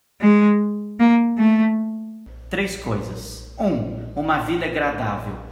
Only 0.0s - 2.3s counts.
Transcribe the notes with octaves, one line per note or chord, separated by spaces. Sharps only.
G#3
A#3
A3